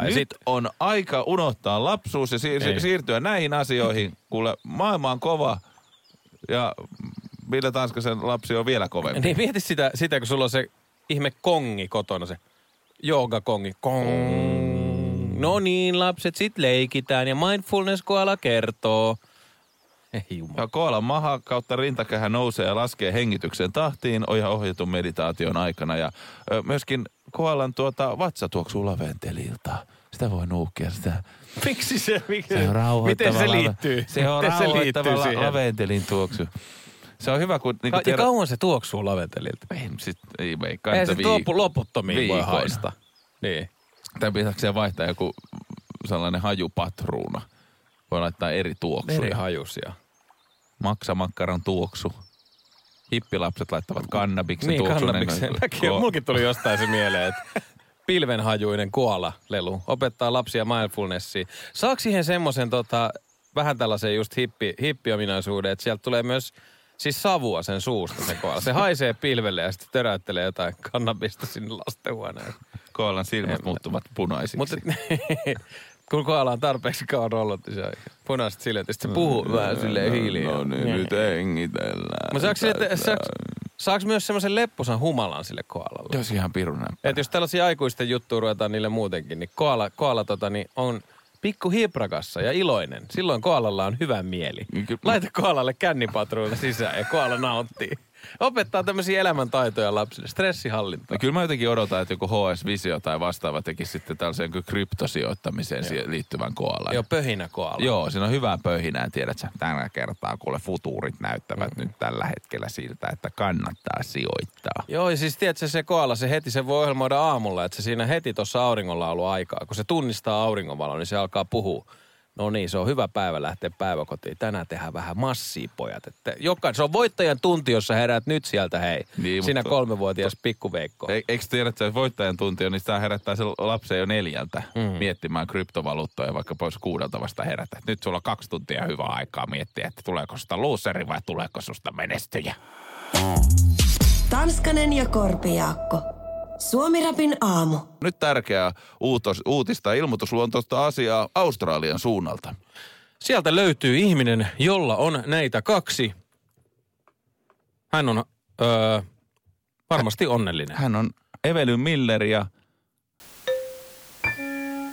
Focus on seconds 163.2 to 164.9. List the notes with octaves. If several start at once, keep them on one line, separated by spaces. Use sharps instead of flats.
C5
A6 D7
C#4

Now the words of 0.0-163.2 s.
Ja Nyt sit, on aika unohtaa lapsuus ja siir- Ei. siirtyä näihin asioihin. Kuule, maailma on kova ja Ville Tanskasen lapsi on vielä kovempi. niin mieti sitä, sitä, kun sulla on se ihme kongi kotona, se joogakongi. Kong. No niin, lapset, sit leikitään ja mindfulness koala kertoo. Ei jumala. Ja koalan maha kautta rintakehä nousee ja laskee hengityksen tahtiin oja ohjatun meditaation aikana. Ja ö, myöskin koalan tuota vatsa tuoksuu laventelilta. Sitä voi nuukkia sitä. Miksi se, miksi, Se on rauhoittava miten se liittyy? Se on miten rauhoittava la- siihen? laventelin tuoksu. Se on hyvä, kun... Niin Ka- ja kauan se tuoksuu laventelilta? Ei, sit, ei Ei että se viik- lopu, loputtomiin voi haista. Niin. Tai pitääkö vaihtaa joku sellainen hajupatruuna? Voi laittaa eri tuoksuja. Eri hajusia. Maksamakkaran tuoksu. Hippilapset laittavat kannabiksen Niin, tuoksun. kannabiksen. Mäkin, Ko- mulkin tuli jostain se mieleen, että pilvenhajuinen koala lelu opettaa lapsia mindfulnessiin. Saako siihen semmoisen tota, vähän tällaisen just hippi, hippiominaisuuden, että sieltä tulee myös siis savua sen suusta se koala. Se haisee pilvelle ja sitten töräyttelee jotain kannabista sinne lastenhuoneeseen. Koalan silmät En- muuttuvat punaisiksi. Mutta kun koala on tarpeeksi kauan ollut, niin se on punaiset silmät, sitten se puhuu vähän silleen hiljaa. No niin, nyt hengitellään. Mutta saako, sille, tässä. saako, saako myös semmoisen lepposan humalan sille koalalle? Jos ihan pirun näppärä. Et jos tällaisia aikuisten juttuja ruvetaan niille muutenkin, niin koala, koala tota, niin on pikku hiprakassa ja iloinen. Silloin koalalla on hyvä mieli. Laita koalalle kännipatruuna sisään ja koala nauttii. Opettaa tämmöisiä elämäntaitoja lapsille, stressihallintaa. No kyllä mä jotenkin odotan, että joku HS Visio tai vastaava tekisi sitten tällaisen kuin kryptosijoittamiseen siihen liittyvän koalan. Joo, pöhinä koala. Joo, siinä on hyvää pöhinää, tiedät sä. Tällä kertaa kuule futuurit näyttävät mm. nyt tällä hetkellä siltä, että kannattaa sijoittaa. Joo, ja siis tiedätkö, se koala, se heti se voi ohjelmoida aamulla, että se siinä heti tuossa auringonlaulu aikaa, kun se tunnistaa auringonvalon, niin se alkaa puhua. No niin, se on hyvä päivä lähteä päiväkotiin. Tänään tehdään vähän massia, pojat. Että joka, se on voittajan tunti, jos sä heräät nyt sieltä, hei. Niin, Sinä mutta- kolmevuotias pikkuveikko. E- eikö tiedä, että se voittajan tunti on, niin sitä herättää se lapsen jo neljältä mm. miettimään kryptovaluuttoja, vaikka pois kuudelta vasta herätä. Nyt sulla on kaksi tuntia hyvää aikaa miettiä, että tuleeko susta loseri vai tuleeko susta menestyjä. Tanskanen ja Korpiaakko. Suomirapin aamu. Nyt tärkeää uutos, uutista ilmoitusluontoista asiaa Australian suunnalta. Sieltä löytyy ihminen, jolla on näitä kaksi. Hän on öö, varmasti onnellinen Hän on Evelyn Miller ja